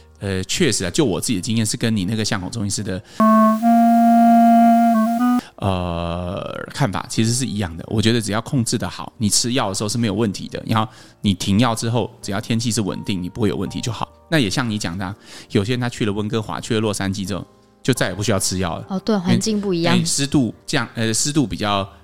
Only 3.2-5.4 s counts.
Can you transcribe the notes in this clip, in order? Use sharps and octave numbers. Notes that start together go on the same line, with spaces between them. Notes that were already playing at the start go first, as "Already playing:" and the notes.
Already playing: A3
A#3
A3
A#3
B3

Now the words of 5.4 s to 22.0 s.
呃看法其实是一样的。我觉得只要控制的好，你吃药的时候是没有问题的。然后你停药之后，只要天气是稳定，你不会有问题就好。那也像你讲的啊，有些人他去了温哥华，去了洛杉矶之后，就再也不需要吃药了。哦，对，环境不一样，湿度降，呃，湿度比较。